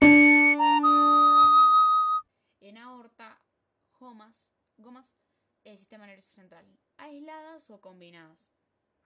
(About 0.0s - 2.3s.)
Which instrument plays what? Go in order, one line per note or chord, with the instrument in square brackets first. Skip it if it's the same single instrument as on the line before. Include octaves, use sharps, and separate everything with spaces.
[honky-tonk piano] D4 [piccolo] C#7
[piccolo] A#5
D#6